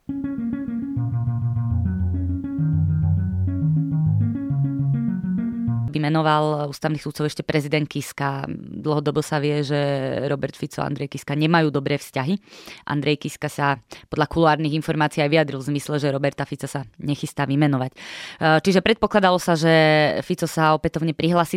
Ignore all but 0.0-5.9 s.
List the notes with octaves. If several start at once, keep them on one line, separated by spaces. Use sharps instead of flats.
C#4
C#4
A#3
C#4
A#3
C#4
A#2
A#2
A#2
A#2
A#2
F2
F#3
F2
C#4
C#4
C#4
D#3
F#2
D#3
F#2
F#3
F#2
C#4
D#3
C#4
D#3
G#2
A#3
C#4
C#3
C#4
C#3
A#3
F#3
F#3
A#3
A#3
A#2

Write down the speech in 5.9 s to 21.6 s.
by menoval ústavných súdcov ešte prezident Kiska. Dlhodobo sa vie, že Robert Fico a Andrej Kiska nemajú dobré vzťahy. Andrej Kiska sa podľa kulárnych informácií aj vyjadril v zmysle, že Roberta Fica sa nechystá vymenovať. Eh, čiže predpokladalo sa, že Fico sa opätovne prihlási